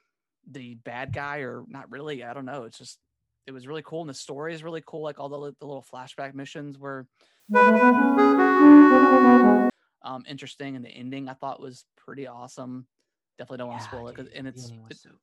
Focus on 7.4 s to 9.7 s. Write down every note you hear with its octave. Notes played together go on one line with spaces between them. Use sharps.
G#3 B4
A3
B4
B3
C#4
G#4
F#4
D4
C4
C#4
C4
B3
G#3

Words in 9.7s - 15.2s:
um interesting and the ending I thought was pretty awesome. Definitely don't want to Yeah, spoil it 'cause- dude, and it's ending was it- so